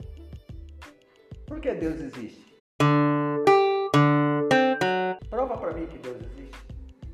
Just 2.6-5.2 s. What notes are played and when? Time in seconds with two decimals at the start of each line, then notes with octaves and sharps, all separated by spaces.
2.80 D3
3.47 G4
3.94 D3
4.51 C4
4.81 F#3